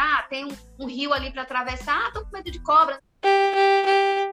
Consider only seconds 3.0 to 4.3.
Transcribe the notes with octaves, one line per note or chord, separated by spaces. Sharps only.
G4
G4
G4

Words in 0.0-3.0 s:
Ah, tem um, um rio ali para atravessar, ah, tô com medo de cobra.